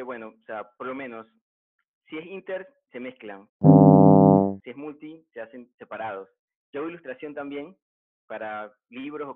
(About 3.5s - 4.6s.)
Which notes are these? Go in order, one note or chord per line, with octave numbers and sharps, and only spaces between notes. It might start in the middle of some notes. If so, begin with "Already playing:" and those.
G2 D#3 C4 C#4